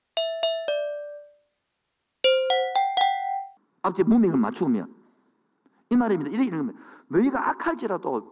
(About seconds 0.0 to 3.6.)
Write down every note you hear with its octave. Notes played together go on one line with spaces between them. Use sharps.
E5
E5
D5
C5
F#5
G5
F#5
G5